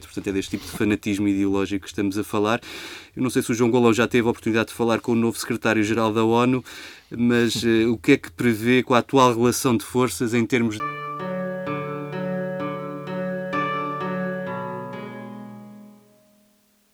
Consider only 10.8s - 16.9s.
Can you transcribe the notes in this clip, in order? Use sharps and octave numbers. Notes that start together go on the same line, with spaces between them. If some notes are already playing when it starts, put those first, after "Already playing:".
Already playing: D3 D5
F#3
D3
F#3
D3
F#3
D3 D5
F#3
B2
G#3